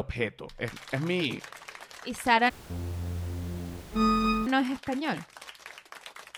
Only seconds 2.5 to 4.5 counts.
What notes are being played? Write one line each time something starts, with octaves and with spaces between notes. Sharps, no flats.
F2
F1 A3 D#6